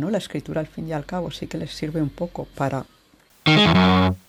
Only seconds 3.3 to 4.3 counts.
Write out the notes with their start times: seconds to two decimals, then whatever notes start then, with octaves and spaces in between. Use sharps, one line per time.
3.47 D#3
3.56 G#3
3.66 E2
3.75 F#2